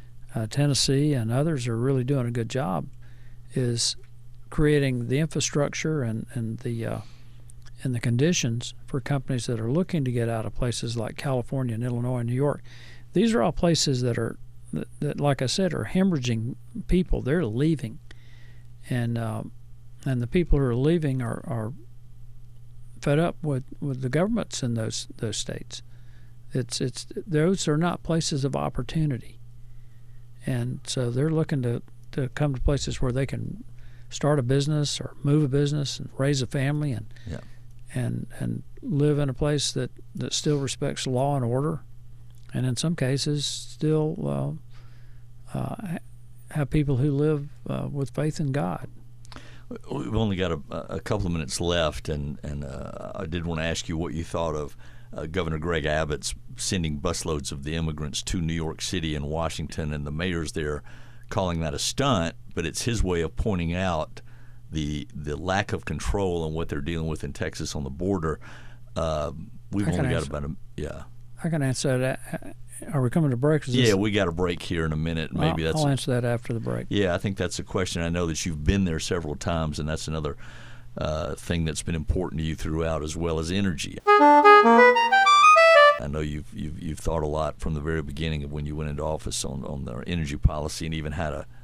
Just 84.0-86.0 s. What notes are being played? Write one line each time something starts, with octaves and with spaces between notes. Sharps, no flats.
G#4
D4
G#4
A#3
B4
A#5
G5
D6
D#6
E5
D5